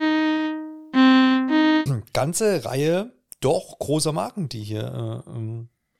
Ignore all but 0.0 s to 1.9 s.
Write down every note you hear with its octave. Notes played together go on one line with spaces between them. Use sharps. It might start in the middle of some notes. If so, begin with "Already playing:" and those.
Already playing: D#4
C4
D#4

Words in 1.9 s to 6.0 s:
ganze Reihe doch großer Marken, die hier äh, ähm,